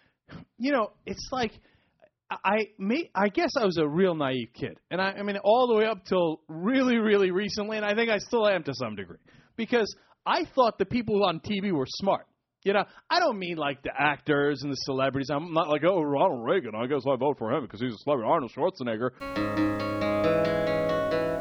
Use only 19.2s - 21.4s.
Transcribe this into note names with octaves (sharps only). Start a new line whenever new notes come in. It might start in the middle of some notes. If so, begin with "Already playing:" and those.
Already playing: C#4
G#2
G#2
C#4
G#3
E3
G#3
C#4
F#4
E3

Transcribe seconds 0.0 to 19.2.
You know, it's like I may I guess I was a real naive kid, and I, I mean all the way up till really really recently, and I think I still am to some degree because I thought the people on TV were smart. You know, I don't mean like the actors and the celebrities. I'm not like, oh, Ronald Reagan. I guess I vote for him because he's a celebrity. Arnold Schwarzenegger,